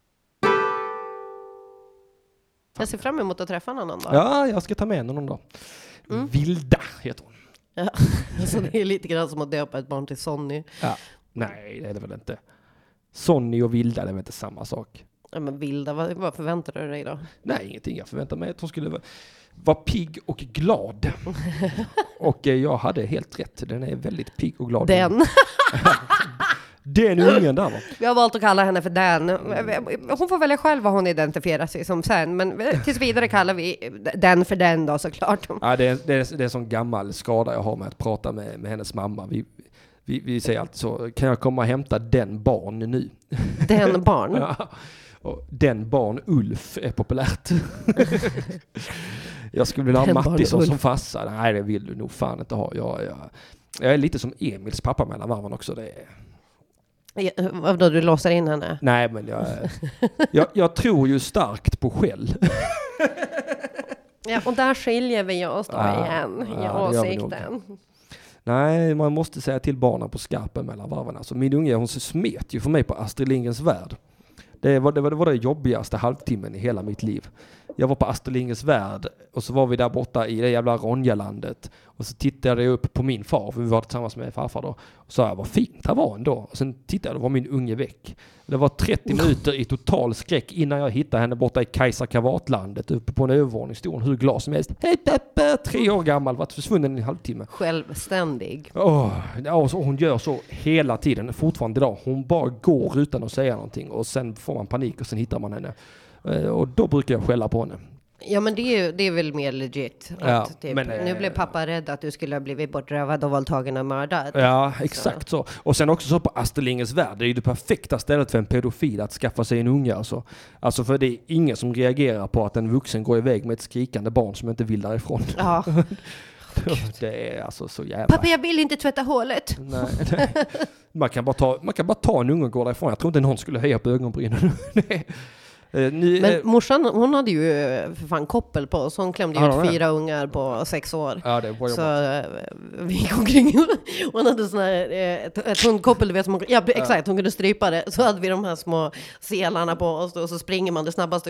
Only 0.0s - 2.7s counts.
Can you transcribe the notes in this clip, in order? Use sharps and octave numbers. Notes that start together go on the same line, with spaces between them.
G4 A4 B4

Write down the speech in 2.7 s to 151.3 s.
Jag ser fram emot att träffa henne någon dag. Ja, jag ska ta med henne någon dag. Mm. Vilda heter hon. Ja. Så det är lite grann som att döpa ett barn till Sonny. Ja. Nej, det är det väl inte. Sonny och Vilda, det är väl inte samma sak. Ja, men Vilda, vad, vad förväntar du dig då? Nej, ingenting. Jag förväntade mig att hon skulle vara pigg och glad. och eh, jag hade helt rätt. Den är väldigt pigg och glad. Den. Den ungen där va? Vi har valt att kalla henne för den. Hon får välja själv vad hon identifierar sig som sen, men tills vidare kallar vi den för den då såklart. Ja, det, är, det, är, det är en sån gammal skada jag har med att prata med, med hennes mamma. Vi, vi, vi säger alltid så, kan jag komma och hämta den barn nu? Den barn. Ja. Och den barn Ulf är populärt. jag skulle vilja ha Mattisson som farsa. Nej, det vill du nog fan inte ha. Jag, jag, jag är lite som Emils pappa mellan varven också. Det är, Ja, Vadå, du låser in henne? nej, men jag, jag, jag tror ju starkt på skäll. Ja, och där skiljer vi oss då Ja, igen i ja, åsikten. Nej, man måste säga till barnen på skarpen mellan varven. Alltså min unge hon smet ju för mig på Astrid Lindgrens Värld. Det var det, var, det var den jobbigaste halvtimmen i hela mitt liv. Jag var på Astrid Lindgrens Värld och så var vi där borta i det jävla Ronjalandet. Och så tittade jag upp på min far, för vi var tillsammans med farfar då. Och sa jag, vad fint det var ändå. Och sen tittade jag, då var min unge väck. Det var 30 minuter i total skräck innan jag hittade henne borta i Kajsa Kavatlandet uppe på en övervåning. Stod hon hur glad som helst. Hej Peppe! Tre år gammal, varit försvunnen i en halvtimme. Självständig. Åh, ja, så hon gör så hela tiden, fortfarande idag. Hon bara går utan att säga någonting och sen får man panik och sen hittar man henne. Eh, Och då brukar jag skälla på henne. Ja men det är, det är väl mer legit. Att Ja, typ, men, nu eh, blev pappa rädd att du skulle ha blivit bortrövad och våldtagen och mördad. Ja, exakt så. Och sen också så på Astrid Lindgrens Värld, det är ju det perfekta stället för en pedofil att skaffa sig en unge alltså. Alltså för det är ingen som reagerar på att en vuxen går iväg med ett skrikande barn som inte vill därifrån. Ja. Det är alltså så jävla... Pappa jag vill inte tvätta hålet. Nej, nej. Man, kan bara ta, man kan bara ta en unge och gå därifrån. Jag tror inte någon skulle höja på ögonbrynen. Eh, Ni, Men eh, morsan hon hade ju eh, för fan koppel på oss. Hon klämde ju ut fyra ungar på sex år. ja, det var Så vi gick omkring hon hade sån här, ett, ett hundkoppel, du vet, som ja exakt, hon kunde strypa det. Så hade vi de här små selarna på oss och så springer man det snabbaste